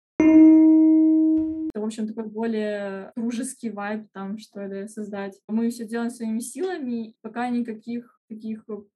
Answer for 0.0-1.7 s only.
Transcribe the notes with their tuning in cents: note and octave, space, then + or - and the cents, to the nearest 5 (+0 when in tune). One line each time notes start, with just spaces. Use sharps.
D#4 +25